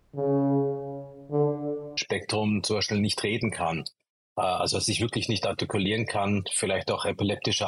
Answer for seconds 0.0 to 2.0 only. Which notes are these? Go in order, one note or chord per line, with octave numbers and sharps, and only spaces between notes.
C#3
D3